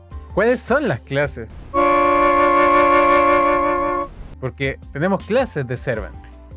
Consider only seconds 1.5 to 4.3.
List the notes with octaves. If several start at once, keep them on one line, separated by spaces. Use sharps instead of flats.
D4 F4 C#5 C#6